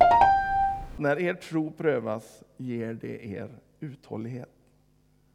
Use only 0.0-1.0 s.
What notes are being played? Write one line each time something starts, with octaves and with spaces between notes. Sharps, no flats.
F5
A#5
G5